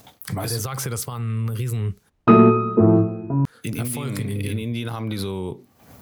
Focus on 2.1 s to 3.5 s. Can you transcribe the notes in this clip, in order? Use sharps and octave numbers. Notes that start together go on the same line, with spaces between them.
A#2 F#3 A3 D#6
A2 F3 A3
C#3